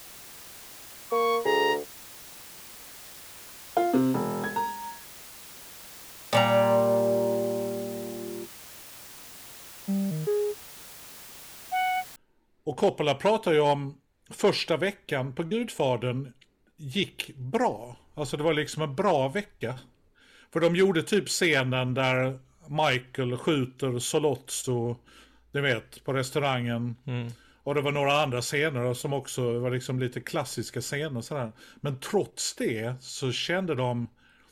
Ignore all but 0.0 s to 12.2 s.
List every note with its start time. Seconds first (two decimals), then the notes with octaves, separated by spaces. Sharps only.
1.12 A#3 C#6
1.45 D2 G#4 A#5
3.77 F4
3.93 C3
4.14 E1
4.44 G#6
4.56 A#5
6.33 A#2 G3 A#5
9.88 G3
10.11 D#3
10.27 G#4
11.72 F#5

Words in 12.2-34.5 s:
och Coppola pratar ju om första veckan på Gudfadern gick bra. Alltså det var liksom en bra vecka. För de gjorde typ scenen där Michael skjuter Solozzo, ni vet, på restaurangen. Mm. Och det var några andra scener som också var liksom lite klassiska scener sådär. Men trots det så kände de...